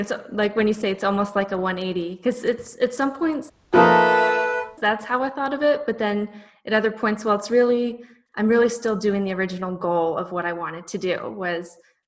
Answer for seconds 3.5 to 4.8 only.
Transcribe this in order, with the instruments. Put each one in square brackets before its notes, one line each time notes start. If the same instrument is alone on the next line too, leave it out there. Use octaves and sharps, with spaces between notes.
[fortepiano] F3 A#3 D#4 [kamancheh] A3 [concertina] B4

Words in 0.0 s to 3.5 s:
It's like when you say it's almost like a 180 because it's at some points